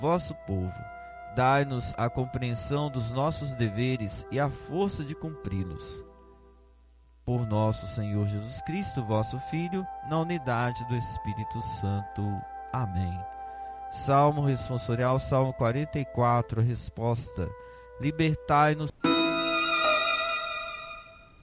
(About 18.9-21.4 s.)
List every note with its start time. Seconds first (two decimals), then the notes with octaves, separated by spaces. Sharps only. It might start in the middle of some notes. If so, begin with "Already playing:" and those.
19.04 E3 E5 D#6 F6
19.84 D#5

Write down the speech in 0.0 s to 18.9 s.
vosso povo Dai-nos a compreensão dos nossos deveres e a força de cumpri-los. Por nosso Senhor Jesus Cristo, vosso Filho, na unidade do Espírito Santo. Amém. Salmo responsorial, Salmo 44, resposta. Libertai-nos,